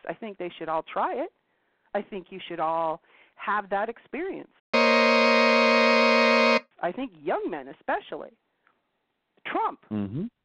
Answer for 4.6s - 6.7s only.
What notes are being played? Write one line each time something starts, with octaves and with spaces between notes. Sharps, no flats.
A#3 C5 C#5 D#5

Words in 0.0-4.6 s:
I think they should all try it. I think you should all have that experience.